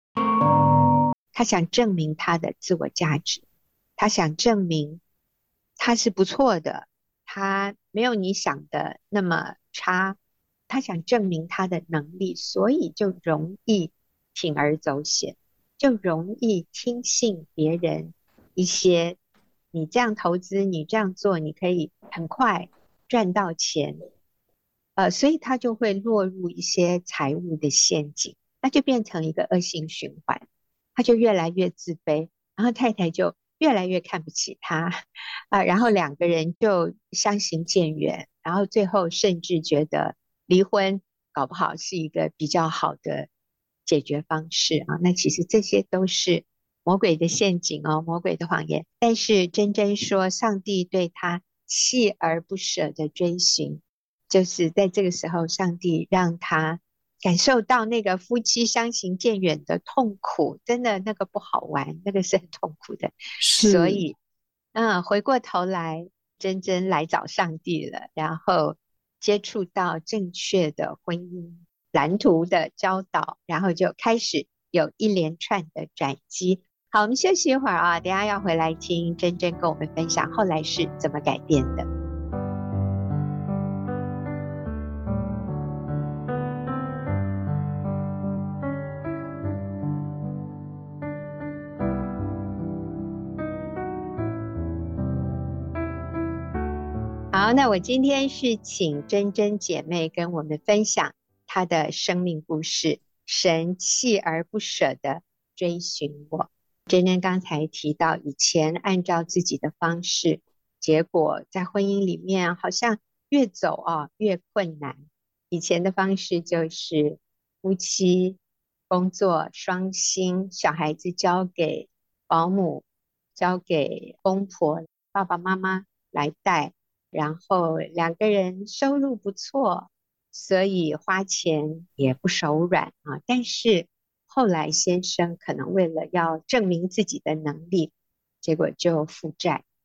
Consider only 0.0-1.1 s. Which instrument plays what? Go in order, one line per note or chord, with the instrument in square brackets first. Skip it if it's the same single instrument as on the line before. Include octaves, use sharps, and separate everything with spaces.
[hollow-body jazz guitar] A3 C4 A#4 [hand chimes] C#6
[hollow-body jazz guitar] G#2 D3 [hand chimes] B3 D5 A#5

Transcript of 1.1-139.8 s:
他想证明他的自我价值，他想证明他是不错的，他没有你想的那么差，他想证明他的能力，所以就容易铤而走险，就容易听信别人一些，你这样投资，你这样做，你可以很快赚到钱，呃，所以他就会落入一些财务的陷阱。那就变成一个恶性循环，他就越来越自卑，然后太太就越来越看不起他，啊，然后两个人就相行渐远，然后最后甚至觉得离婚搞不好是一个比较好的解决方式啊。那其实这些都是魔鬼的陷阱哦，魔鬼的谎言。但是珍珍说，上帝对他锲而不舍的追寻，就是在这个时候，上帝让他。感受到那个夫妻相行渐远的痛苦，真的那个不好玩，那个是很痛苦的。所以，嗯，回过头来，珍珍来找上帝了，然后接触到正确的婚姻蓝图的教导，然后就开始有一连串的转机。好，我们休息一会儿啊，等下要回来听珍珍跟我们分享后来是怎么改变的。好，那我今天是请珍珍姐妹跟我们分享她的生命故事。神锲而不舍地追寻我。珍珍刚才提到，以前按照自己的方式，结果在婚姻里面好像越走啊越困难。以前的方式就是夫妻工作双薪，小孩子交给保姆，交给公婆，爸爸妈妈来带。然后两个人收入不错，所以花钱也不手软啊。但是后来先生可能为了要证明自己的能力，结果就负债